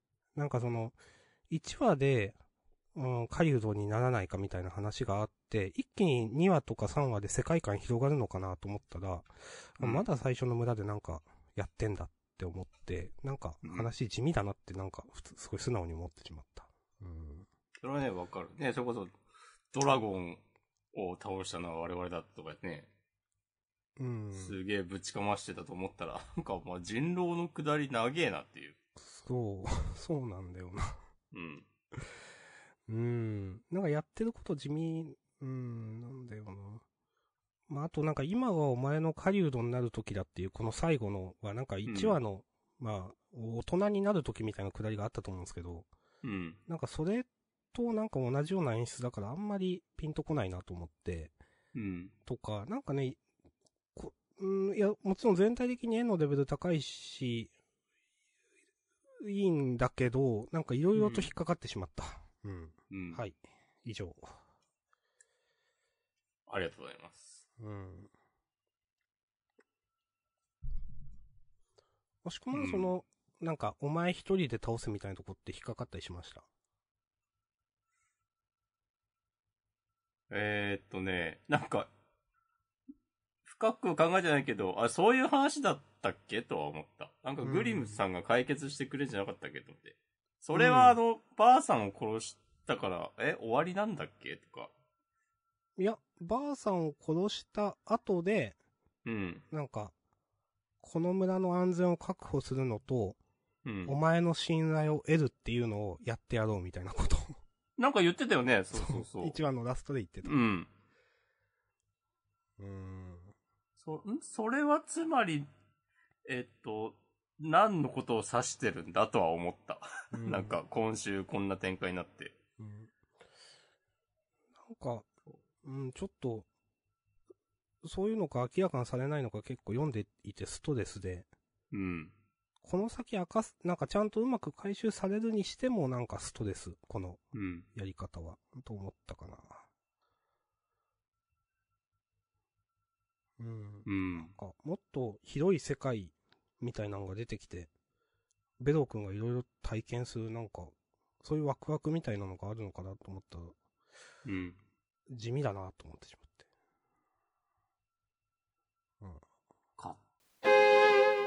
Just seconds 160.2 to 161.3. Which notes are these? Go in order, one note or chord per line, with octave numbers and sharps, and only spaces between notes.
G#4 C5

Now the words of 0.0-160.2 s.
なんかその、1話で、うん、狩人にならないかみたいな話があって、一気に2話とか3話で世界観広がるのかなと思ったら、うんまだ最初の村でなんかやってんだって思って、なんか話地味だなってなんか普通、すごい素直に思ってしまった。うん。それはね、わかる。ね、それこそ、ドラゴンを倒したのは我々だとかね、うん。すげえぶちかましてたと思ったら、 なんかまあ人狼の下り長えなっていう。そう、 そうなんだよな。うん。うん。なんかやってること地味、うん、なんだよな。まあ、あとなんか今はお前の狩人になる時だっていうこの最後のはなんか1話の、まあ、大人になる時みたいなくだりがあったと思うんですけど、うん。なんかそれとなんか同じような演出だからあんまりピンとこないなと思って、うん。とか、なんかね、こうん、いや、もちろん全体的に絵のレベル高いし、いいんだけど、なんかいろいろと引っかかってしまった。うん。うん。はい。以上。ありがとうございます。うん。もしくはその、なんか、お前一人で倒すみたいなとこって引っかかったりしました？えー、っとね、なんか、深く考えてないけど、あ、そういう話だったっけ？とは思った。なんかグリムさんが解決してくれんじゃなかったっけ？と思って。それはあの、ばあさんを殺したから、え、終わりなんだっけ？とか。いや、ばあさんを殺した後で、うん。なんか、この村の安全を確保するのと、うんお。前の信頼を得るっていうのをやってやろうみたいなことを。なんか言ってたよね。そうそうそう。一話のラストで言ってた。うん。うーん。そ、ん？それはつまり、えっと、何のことを指してるんだとは思った。なんか、今週こんな展開になって。うん。なんか、うん、ちょっと、そういうのか明らかにされないのか結構読んでいてストレスで、うん。この先明かす、なんかちゃんとうまく回収されるにしてもなんかストレス、このうん。やり方は、と思ったかな。うん。うんなん。か、もっと広い世界みたいなのが出てきて、ベロ君がいろいろ体験するなんか、そういうワクワクみたいなのがあるのかなと思ったら、うん。地味だなと思ってしまって。勝っ